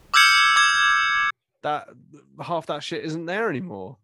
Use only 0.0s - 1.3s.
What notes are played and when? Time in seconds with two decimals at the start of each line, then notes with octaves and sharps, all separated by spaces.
0.14 D6 E6 F6 G6 G#6 C#7
0.56 D6 G#6